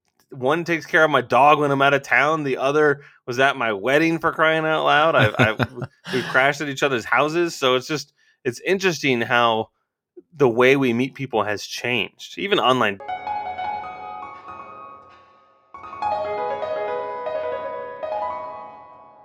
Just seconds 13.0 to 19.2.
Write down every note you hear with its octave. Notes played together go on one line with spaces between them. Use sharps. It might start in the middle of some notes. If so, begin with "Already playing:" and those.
Already playing: G#4 C#5
F#5
G#5
F#5
F#5
G#5
D#6
C#6
D#6
C#6
C#6
D#6
C#6
G#5
D#5
G#4
B4
C#5
D#5
G#4
B4
D#5
C#5
B4
C#5
C#5
D#5
G#5
B5
C#6